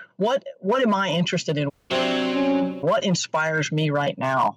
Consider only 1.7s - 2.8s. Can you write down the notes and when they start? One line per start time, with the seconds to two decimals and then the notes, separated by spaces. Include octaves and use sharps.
1.91 C3 F#3 C4 D4
2.34 C#4